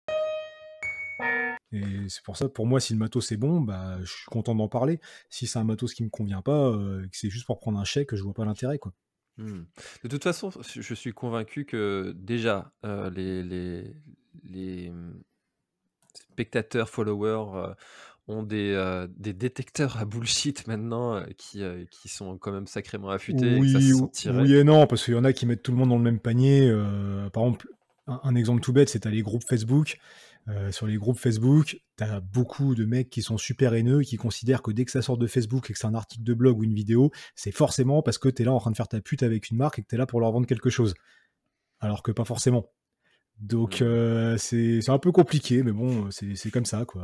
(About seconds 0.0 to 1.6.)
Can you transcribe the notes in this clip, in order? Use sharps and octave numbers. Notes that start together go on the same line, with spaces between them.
D#5
C#7
B3 A#4